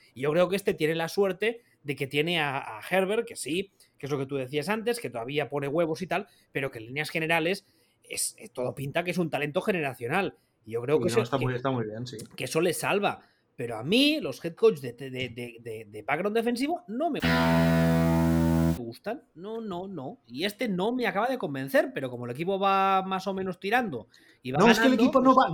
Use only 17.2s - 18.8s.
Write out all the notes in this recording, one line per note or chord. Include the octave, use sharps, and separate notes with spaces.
E2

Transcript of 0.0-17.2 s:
Y yo creo que este tiene la suerte de que tiene a, a Herbert, que sí, que es lo que tú decías antes, que todavía pone huevos y tal, pero que en líneas generales es, es- todo pinta que es un talento generacional. Y yo creo que, no, eso, está, que- muy, está muy bien, sí. que eso le salva. Pero a mí, los head coach de, de, de- de- de background defensivo no me